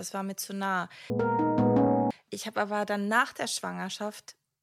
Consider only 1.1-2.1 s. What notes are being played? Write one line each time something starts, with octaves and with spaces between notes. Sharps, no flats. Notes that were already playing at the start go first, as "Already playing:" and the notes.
Already playing: A#2 G#3 B3
A#4
D#4
A#2 G#3 B3
C#4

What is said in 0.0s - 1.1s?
Das war mir zu nah.